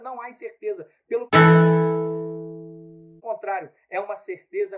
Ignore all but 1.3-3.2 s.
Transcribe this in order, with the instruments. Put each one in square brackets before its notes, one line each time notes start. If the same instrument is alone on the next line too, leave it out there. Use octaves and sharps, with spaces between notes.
[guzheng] E3 E4 A4